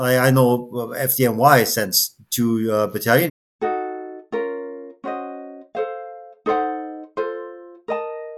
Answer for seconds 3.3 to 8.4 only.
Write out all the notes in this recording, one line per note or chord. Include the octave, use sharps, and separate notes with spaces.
D#4 F#4 A4
C#4 F4 A#4
C#4 F#4 C5 D#5
A4 C5 F5
D#4 A4 C5 F#5
F4 A4 C5
A#4 D#5 A5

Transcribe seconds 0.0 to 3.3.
I, I know FDNY sends two uh, battalion